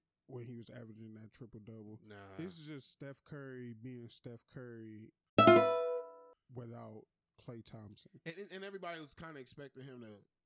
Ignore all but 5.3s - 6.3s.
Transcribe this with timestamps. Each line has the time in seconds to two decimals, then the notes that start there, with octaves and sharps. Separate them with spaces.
5.38 E5
5.47 F4
5.56 B4